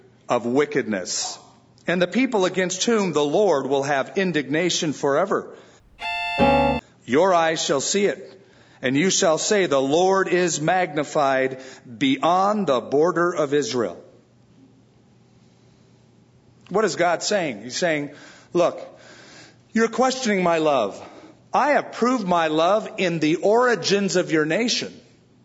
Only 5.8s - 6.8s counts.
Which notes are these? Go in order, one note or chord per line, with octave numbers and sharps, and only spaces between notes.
F5 A5
D2 A3 B3 C#4